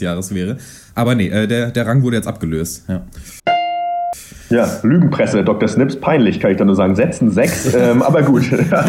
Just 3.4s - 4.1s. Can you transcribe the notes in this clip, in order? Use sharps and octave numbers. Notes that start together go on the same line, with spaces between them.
F5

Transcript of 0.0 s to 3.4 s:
Jahres wäre. Aber nee, äh, der, der Rang wurde jetzt abgelöst. Ja.